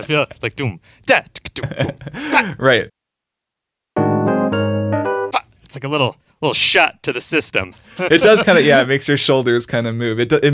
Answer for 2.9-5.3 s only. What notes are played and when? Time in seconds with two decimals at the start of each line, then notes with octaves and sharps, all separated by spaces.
3.96 A2 D#3 G#3 D4 F#4
4.26 F#3 G#3 C4 G#4 C5
4.52 G#2 A#4 C#5 F6
4.92 D4 D#5
5.05 G4 B4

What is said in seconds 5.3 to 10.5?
pa. It's like a little little shot to the system. It does kind of, yeah, it makes your shoulders kind of move. It, it